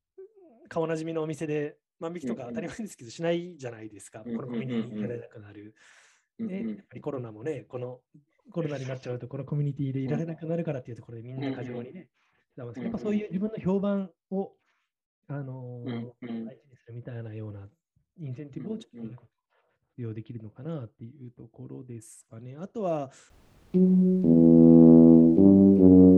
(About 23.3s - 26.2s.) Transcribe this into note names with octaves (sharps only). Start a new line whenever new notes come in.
F#3
E2
G2
F#2